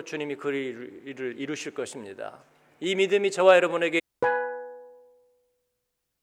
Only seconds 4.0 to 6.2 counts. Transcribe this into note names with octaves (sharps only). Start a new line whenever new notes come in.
B4 G#5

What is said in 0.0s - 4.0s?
주님이 그 일을 이루실 것입니다. 이 믿음이 저와 여러분에게